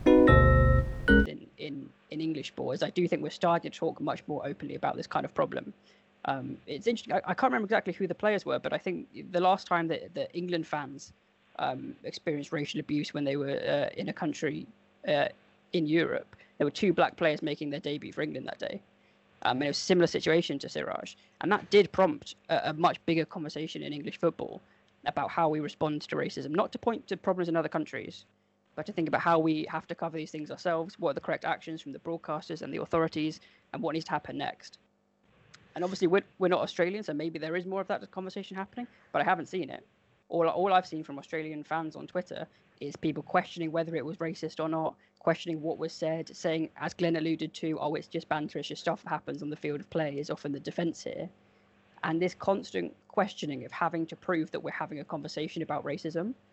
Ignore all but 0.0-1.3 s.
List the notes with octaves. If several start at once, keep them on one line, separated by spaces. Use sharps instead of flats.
C4 D#4 F#4 B4
G#1 D2 B2 C5 E6 A#6
A#1 G#3 C#4 A#4 F#6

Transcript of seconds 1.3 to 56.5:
in in in English sport is I do think we're starting to talk much more openly about this kind of problem. Um, it's interesting. I, I, can't remember exactly who the players were, but I think the last time that the England fans um, experienced racial abuse when they were uh, in a country uh, in Europe. There were two black players making their debut for England that day. Um, and it was a similar situation to Siraj. And that did prompt a, a, much bigger conversation in English football about how we respond to racism, not to point to problems in other countries, but to think about how we have to cover these things ourselves, what are the correct actions from the broadcasters and the authorities, and what needs to happen next. And obviously, we're, we're not Australian, so maybe there is more of that conversation happening, but I haven't seen it all, all I've seen from Australian fans on Twitter is people questioning whether it was racist or not, questioning what was said, saying, as Glenn alluded to, oh, it's just banter, it's just stuff that happens on the field of play, is often the defence here. And this constant questioning of having to prove that we're having a conversation about racism,